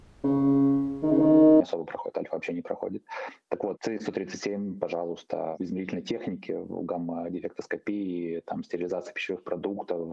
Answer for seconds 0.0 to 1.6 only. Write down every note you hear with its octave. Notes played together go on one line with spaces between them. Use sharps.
C#3
D#3
C#3
D#3